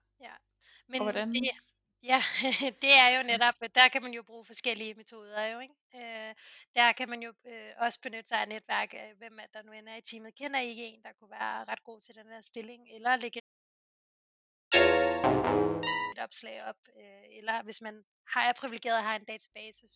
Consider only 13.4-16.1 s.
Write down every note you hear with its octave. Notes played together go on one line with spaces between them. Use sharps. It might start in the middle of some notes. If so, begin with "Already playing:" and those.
E2 F4 C#5 A5 A#5 F6
B1 G#2 C3
E2 G#2
A#5 B5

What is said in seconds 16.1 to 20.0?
et opslag op, øh, eller hvis man har, er privilegeret og har en database, så